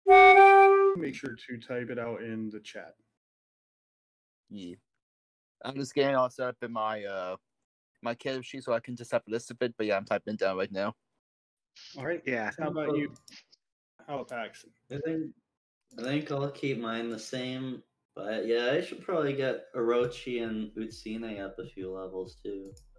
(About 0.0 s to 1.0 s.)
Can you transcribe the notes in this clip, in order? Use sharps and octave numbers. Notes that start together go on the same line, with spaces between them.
G4 F#5
G4 G5